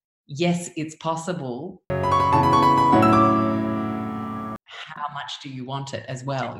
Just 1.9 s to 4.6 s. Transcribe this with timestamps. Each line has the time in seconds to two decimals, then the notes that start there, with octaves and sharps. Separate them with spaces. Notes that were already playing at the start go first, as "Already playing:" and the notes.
Already playing: F#2 C#3 F#3
2.03 B5
2.11 C#6
2.20 B5
2.33 C#3 E3 B3 A5
2.43 B5
2.53 C#6
2.62 B5
2.77 B5
2.92 A2 F#3 C#4 E4 F#5
3.02 E6
3.13 D6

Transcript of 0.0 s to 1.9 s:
yes, it's possible.